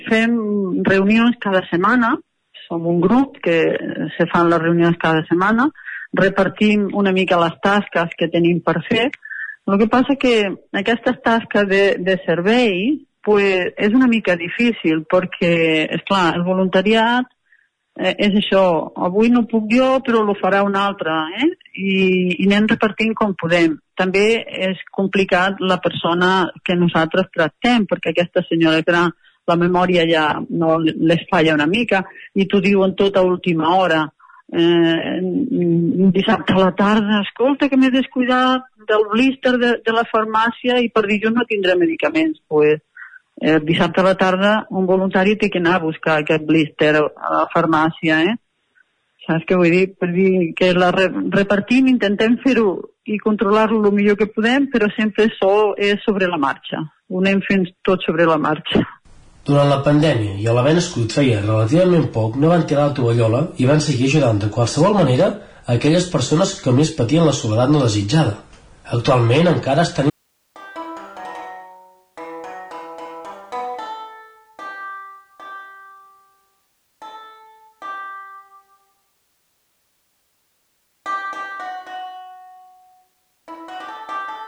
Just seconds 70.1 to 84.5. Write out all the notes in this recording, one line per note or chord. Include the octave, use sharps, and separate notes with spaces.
G4
E4
G3
F#3
E3
F#3
E3
F#3
E3
E3
G3
B3
A4
G4
G4
A4
G4
G4
G4
F#4
F#4
E4
F#4
G4
A4
G4
A4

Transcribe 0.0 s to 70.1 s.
fem reunions cada setmana, som un grup que se fan les reunions cada setmana, repartim una mica les tasques que tenim per fer. El que passa que aquesta tasca de, de servei pues, és una mica difícil perquè, és clar, el voluntariat eh, és això, avui no puc jo però lo farà un altre eh? I, i anem repartint com podem també és complicat la persona que nosaltres tractem perquè aquesta senyora gran la memòria ja no les falla una mica i t'ho diuen tota última hora eh, dissabte a la tarda, escolta que m'he descuidat del blister de, de la farmàcia i per dilluns no tindré medicaments. Pues, eh, dissabte a la tarda un voluntari té que anar a buscar aquest blister a la farmàcia, eh? Saps què vull dir? Per dir que la re repartim, intentem fer-ho i controlar-lo el millor que podem, però sempre sol és sobre la marxa. Ho anem fent tot sobre la marxa. Durant la pandèmia i a l'haver nascut feia relativament poc, no van tirar la tovallola i van seguir ajudant de qualsevol manera a aquelles persones que més patien la soledat no desitjada. Actualment encara estan